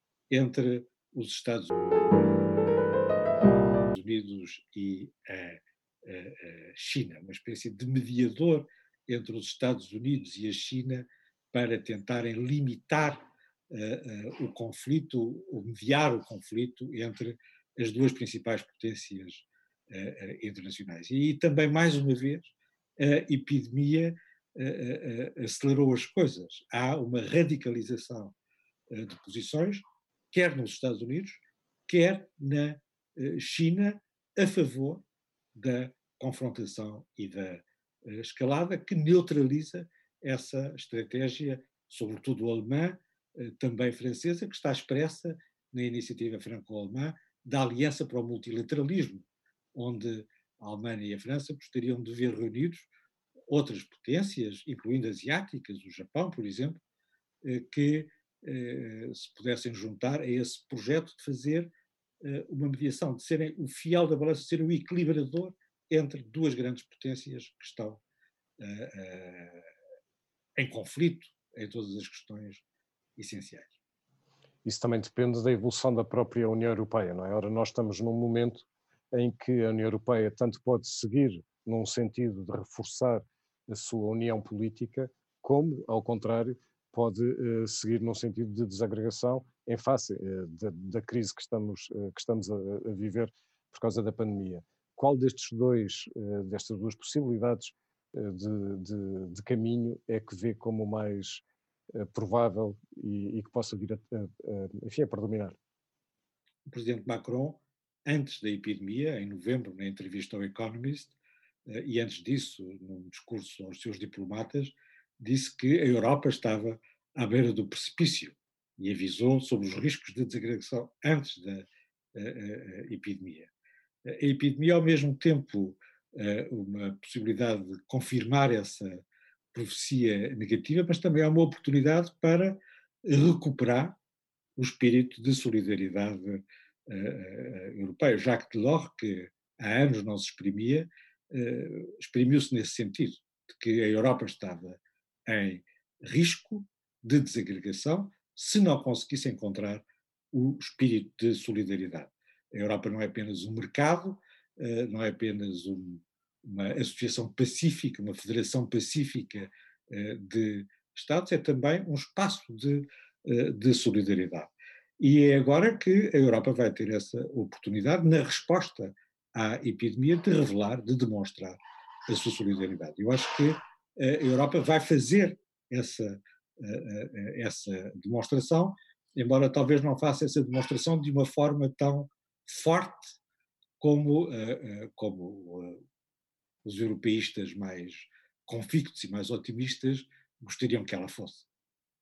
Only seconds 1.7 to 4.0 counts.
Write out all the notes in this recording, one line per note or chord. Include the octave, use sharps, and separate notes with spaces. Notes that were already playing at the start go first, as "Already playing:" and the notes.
Already playing: F#2 F3 G#4 A#4
A4
G#4
G2 E3 A3 A#4
A4
A#4
B4
C5
D#5
E5
C2 A#2 G3 A#3 D#5
D5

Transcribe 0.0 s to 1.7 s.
entre os Estados